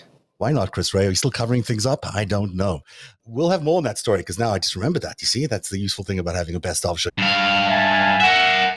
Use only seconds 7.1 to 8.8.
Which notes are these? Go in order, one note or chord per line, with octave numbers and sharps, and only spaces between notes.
G2 F5
E5 G#5 A5
A#4 E5 F#5